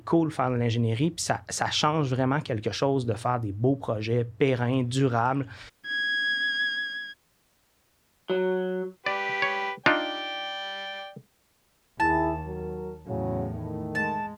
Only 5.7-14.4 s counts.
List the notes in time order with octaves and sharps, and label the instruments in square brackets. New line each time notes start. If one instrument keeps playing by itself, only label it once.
[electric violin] G#6
[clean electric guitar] F#3
[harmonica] G4 B4 [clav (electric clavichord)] D5
[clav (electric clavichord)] C#5
[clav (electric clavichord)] D4 D#4 F4 [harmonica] D5 G5
[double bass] D#2 [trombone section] E4 G#4 [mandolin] A5
[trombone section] F#3 A#4
[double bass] E2 A2 [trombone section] C#3 F#3
[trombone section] D#3 A3
[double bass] G#3 [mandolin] A5